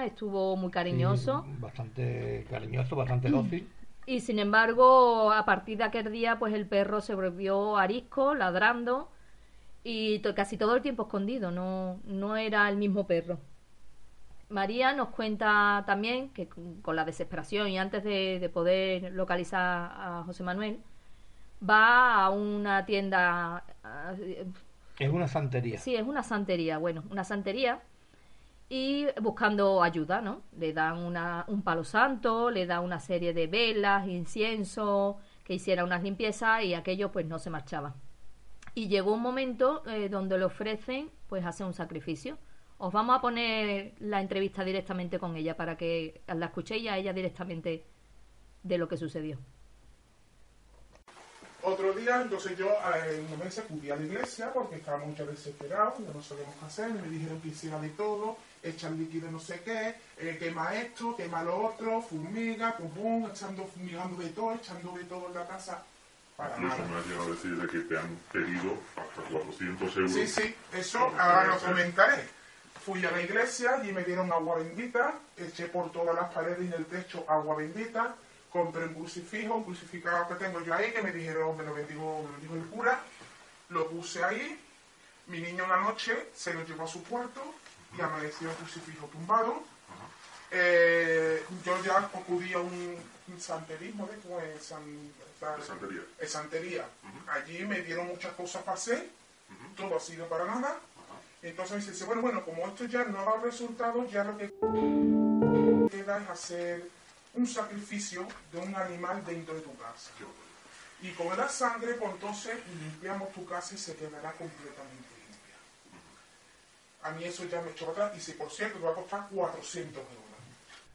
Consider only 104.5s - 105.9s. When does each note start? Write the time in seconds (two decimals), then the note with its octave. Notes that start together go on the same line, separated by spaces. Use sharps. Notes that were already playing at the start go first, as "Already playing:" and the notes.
Already playing: G4
104.62 A3 A4
104.82 D4
105.02 A3
105.23 G4
105.42 D3 A#4
105.55 A#4
105.61 A3
105.68 A#4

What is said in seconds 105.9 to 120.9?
queda es hacer un sacrificio de un animal dentro de tu casa. Y como da sangre, pues entonces limpiamos tu casa y se quedará completamente limpia. A mí eso ya me echó atrás. Y si por cierto, te va a costar 400 euros.